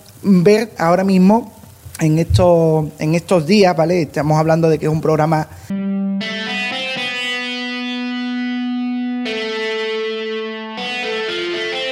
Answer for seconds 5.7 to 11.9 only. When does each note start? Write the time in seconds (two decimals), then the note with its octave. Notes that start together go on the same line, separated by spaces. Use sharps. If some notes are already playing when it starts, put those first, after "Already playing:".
Already playing: G3
6.21 A3
6.46 B3
6.72 C4
6.97 B3
9.26 A3
10.77 B3
11.03 A3
11.28 F3
11.53 A3
11.72 C4